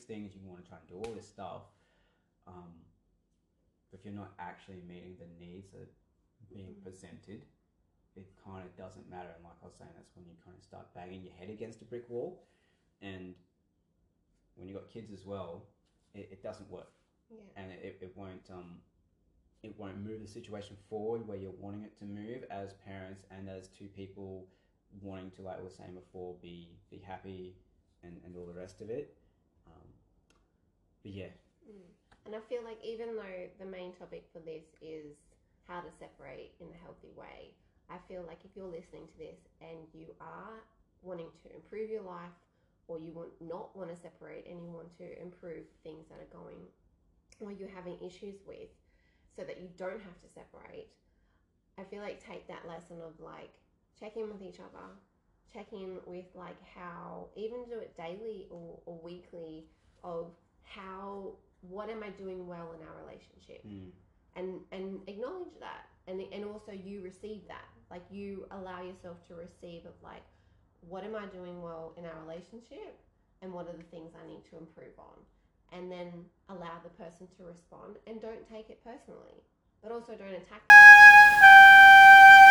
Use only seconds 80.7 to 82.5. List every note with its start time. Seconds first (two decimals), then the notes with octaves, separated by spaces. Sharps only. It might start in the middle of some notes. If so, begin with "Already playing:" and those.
Already playing: G#5
81.43 G5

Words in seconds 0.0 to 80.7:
things. You can want to try and do all this stuff. Um, but if you're not actually meeting the needs that are being Mhm. presented, it kind of doesn't matter. And like I was saying, that's when you kind of start banging your head against a brick wall. And when you've got kids as well, it, it doesn't work Yeah. and it, it won't um it won't move the situation forward where you're wanting it to move as parents and as two people wanting to like we were saying before be be happy and, and all the rest of it um, but yeah Mm. And I feel like even though the main topic for this is how to separate in a healthy way, I feel like if you're listening to this and you are wanting to improve your life or you want not want to separate and you want to improve things that are going or you're having issues with so that you don't have to separate, I feel like take that lesson of like check in with each other, check in with like how even do it daily or, or weekly of how what am I doing well in our relationship? Mm, and and acknowledge that and and also you receive that. Like you allow yourself to receive of like what am I doing well in our relationship and what are the things I need to improve on? And then allow the person to respond and don't take it personally. But also don't attack